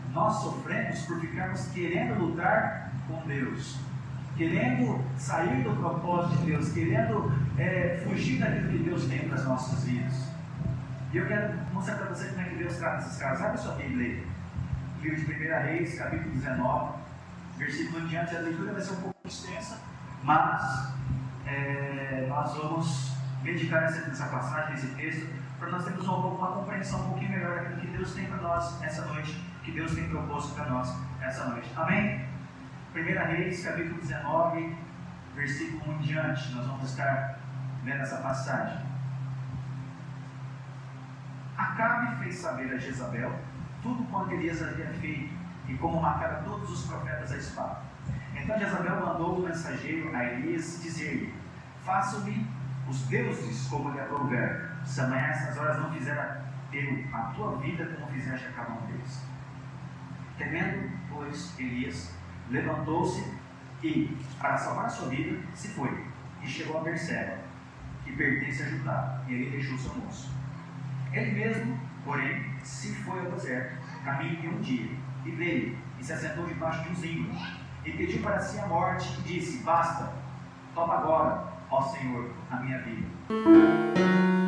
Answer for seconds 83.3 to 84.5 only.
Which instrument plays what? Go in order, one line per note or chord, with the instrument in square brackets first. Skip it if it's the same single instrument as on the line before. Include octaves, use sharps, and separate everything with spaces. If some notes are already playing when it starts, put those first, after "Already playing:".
Already playing: [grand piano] A3
[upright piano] E4
[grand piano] D#3 [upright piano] F4
[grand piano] F#3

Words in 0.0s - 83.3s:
nós sofremos por ficarmos querendo lutar com Deus, querendo sair do propósito de Deus, querendo é, fugir daquilo que Deus tem para as nossas vidas. E eu quero mostrar para você como é que Deus trata esses caras. Abre sua Bíblia Livro de 1 Reis, capítulo 19, versículo em diante. A leitura vai ser um pouco extensa, mas é, nós vamos meditar nessa passagem, nesse texto, para nós termos uma, compreensão um pouquinho melhor daquilo que Deus tem para nós essa noite, que Deus tem proposto para nós essa noite. Amém? 1 Reis, capítulo 19, versículo 1 em diante, nós vamos estar vendo essa passagem. Acabe fez saber a Jezabel tudo quanto Elias havia feito e como matara todos os profetas à espada. Então Jezabel mandou o mensageiro a Elias dizer-lhe: Faça-me os deuses como lhe aprouver, se amanhã essas horas não fizer eu a tua vida como fizeste a cada um deles. Temendo, pois, Elias levantou-se e, para salvar a sua vida, se foi e chegou a Berseba, que pertence a Judá, e ele deixou seu moço. Ele mesmo, porém, se foi ao deserto, caminho de um dia, e veio e se assentou debaixo de um zinho, e pediu para si a morte, e disse: Basta, toma agora ó Senhor, a minha vida,